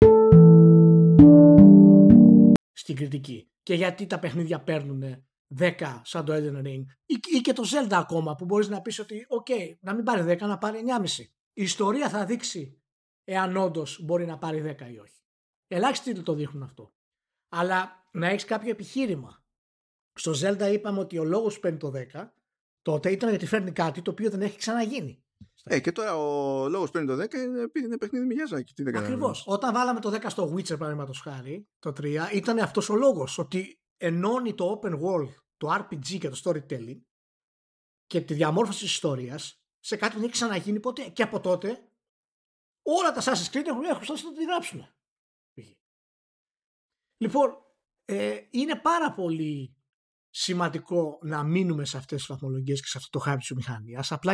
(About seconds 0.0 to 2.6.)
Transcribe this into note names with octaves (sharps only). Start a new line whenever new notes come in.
A4
E3
D4
G3
A#3